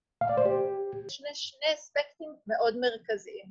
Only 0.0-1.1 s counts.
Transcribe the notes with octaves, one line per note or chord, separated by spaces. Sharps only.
F5
D5
C5
G4